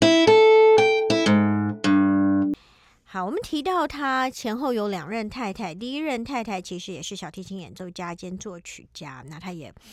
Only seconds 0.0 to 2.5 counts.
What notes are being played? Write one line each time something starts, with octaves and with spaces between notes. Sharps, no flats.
E4
A4
G5
E4
G#2
G2